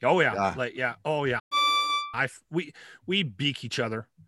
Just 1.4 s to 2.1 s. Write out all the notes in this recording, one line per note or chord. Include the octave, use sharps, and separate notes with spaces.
D6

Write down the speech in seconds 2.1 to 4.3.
I we we beak each other.